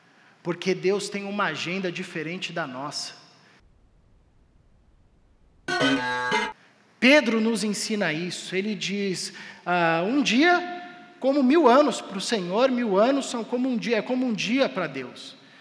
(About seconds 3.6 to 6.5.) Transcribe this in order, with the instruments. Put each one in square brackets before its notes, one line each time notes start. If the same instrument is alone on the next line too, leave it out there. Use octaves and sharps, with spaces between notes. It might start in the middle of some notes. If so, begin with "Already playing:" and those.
[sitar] F4 F#4
C3 B4 D#5
B2
G#3 A#4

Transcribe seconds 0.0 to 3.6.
porque Deus tem uma agenda diferente da nossa.